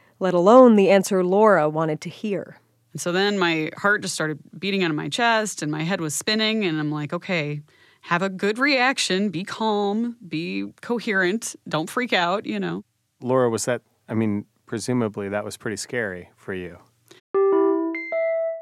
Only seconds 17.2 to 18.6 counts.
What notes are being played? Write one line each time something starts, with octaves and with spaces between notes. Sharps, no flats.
G4
E4
C7
E5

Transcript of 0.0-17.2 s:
let alone the answer Laura wanted to hear. And so then my heart just started beating out of my chest and my head was spinning. And I'm like, okay, have a good reaction, be calm, be coherent, don't freak out, you know. Laura, was that, I mean, presumably that was pretty scary for you.